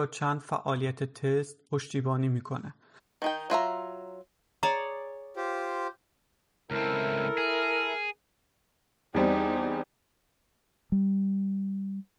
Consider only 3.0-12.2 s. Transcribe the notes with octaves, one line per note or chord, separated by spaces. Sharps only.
D#3 D#4 G5
F#3 F4 E5 A#5
G#4 C#5 D5 A#5
F4 G4 C5
C#2 C4 E4 A4 A#4
G#4
E2 G3 C4 D#4 G4
G3